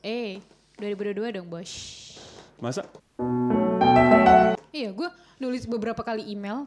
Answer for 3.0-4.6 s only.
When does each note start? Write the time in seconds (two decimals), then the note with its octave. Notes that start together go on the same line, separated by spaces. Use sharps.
3.19 B2
3.50 F#3 A3
3.81 B2 G5
3.96 E5
4.11 F#3 A3 E5
4.26 F#5